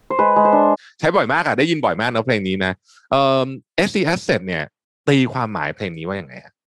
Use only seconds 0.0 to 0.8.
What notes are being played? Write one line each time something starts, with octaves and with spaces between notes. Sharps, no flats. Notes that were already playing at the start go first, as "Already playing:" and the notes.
C5
G#3 B4
G#3
C5
D4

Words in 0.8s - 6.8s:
ใช้บ่อยมากอะได้ยินบ่อยมากนะเพลงนี้นะเอ่อ SC Asset เนี่ย ตีความหมายเพลงนี้ว่าอย่างไงฮะ